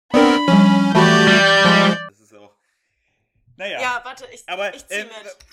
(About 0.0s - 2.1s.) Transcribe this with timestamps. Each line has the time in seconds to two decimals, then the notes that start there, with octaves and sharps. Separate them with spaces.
0.14 B3 C4 D4 A#4 D5 B5
0.48 F3 G3 C#4
0.95 E3 A3 F#4 G4 D5 A5 B5 G6
1.28 G3
1.65 F3 G#3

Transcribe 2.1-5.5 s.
Das ist auch. Naja. Ja, warte, ich, aber ich zieh äh, mit.